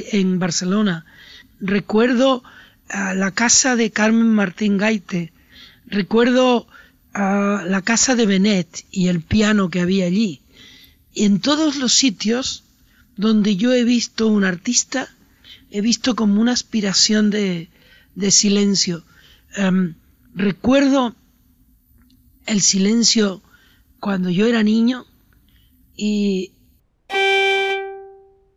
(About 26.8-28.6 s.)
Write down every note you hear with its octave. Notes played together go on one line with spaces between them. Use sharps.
G4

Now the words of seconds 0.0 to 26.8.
Barcelona. Recuerdo a la casa de Carmen Martín Gaite. Recuerdo a la casa de Benet y el piano que había allí. Y en todos los sitios donde yo he visto un artista, he visto como una aspiración de, de silencio. Um, recuerdo el silencio cuando yo era niño y